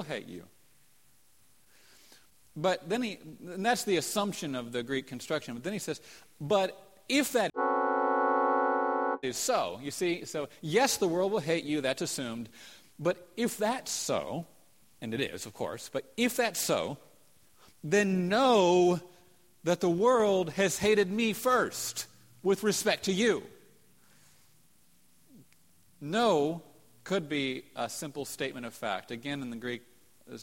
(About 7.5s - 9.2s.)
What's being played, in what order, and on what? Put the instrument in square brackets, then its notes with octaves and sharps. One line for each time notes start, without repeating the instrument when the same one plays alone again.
[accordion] C4 C#4 F#4 A4 B4